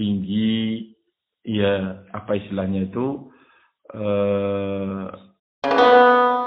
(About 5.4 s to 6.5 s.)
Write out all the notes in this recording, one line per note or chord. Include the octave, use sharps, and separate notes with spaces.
C#3
E3
B3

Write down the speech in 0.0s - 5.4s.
tinggi, ya apa istilahnya itu, eh,